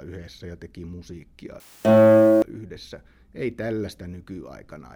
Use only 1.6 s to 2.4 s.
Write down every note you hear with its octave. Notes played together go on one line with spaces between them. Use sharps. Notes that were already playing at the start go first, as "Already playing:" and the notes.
A2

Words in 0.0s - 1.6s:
yhdessä ja teki musiikkia